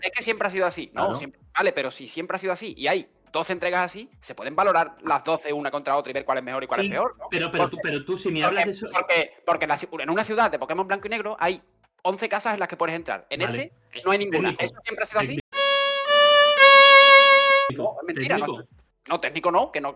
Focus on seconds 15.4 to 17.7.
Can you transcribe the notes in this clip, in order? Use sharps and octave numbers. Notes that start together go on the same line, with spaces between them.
C#5
D5
C#5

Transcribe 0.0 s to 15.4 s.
Es que siempre ha sido así. No, Claro. siempre- vale, pero si siempre ha sido así y hay 12 entregas así, se pueden valorar las 12 una contra otra y ver cuál es mejor y cuál Sí, es peor. ¿no? Pero, pero, Porque- tú, pero tú, si me hablas Porque, de eso. porque, porque en, la ci- en una ciudad de Pokémon blanco y negro hay 11 casas en las que puedes entrar. En Vale. este no hay ninguna. Técnico, ¿Eso siempre ha sido así?